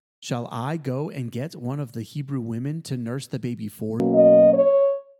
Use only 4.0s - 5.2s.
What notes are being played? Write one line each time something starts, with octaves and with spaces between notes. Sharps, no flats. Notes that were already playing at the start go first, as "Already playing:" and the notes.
Already playing: B2 F#3 A#3 C#4
D#5
C#5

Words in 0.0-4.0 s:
Shall I go and get one of the Hebrew women to nurse the baby for